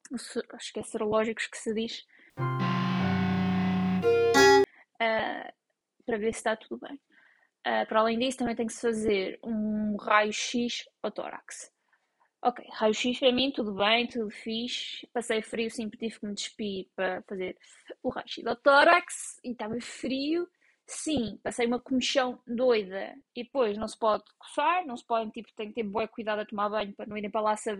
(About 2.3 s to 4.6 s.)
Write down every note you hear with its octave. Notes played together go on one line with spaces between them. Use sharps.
C3 F4 C6
F#3 C5
G2 F#5
F4 A#4
C#4 G4 G#5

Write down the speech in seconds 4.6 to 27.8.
uh, para ver se está tudo bem. Uh, para além disso, também tem que se fazer um raio-x ao tórax. Ok, raio-x para mim, tudo bem, tudo fixe. Passei frio, sempre tive que me despir para fazer o raio-x do tórax e estava frio. Sim, passei uma comichão doida e depois não se pode coçar, não se pode, tipo, tem que ter bom cuidado a tomar banho para não ir para lá,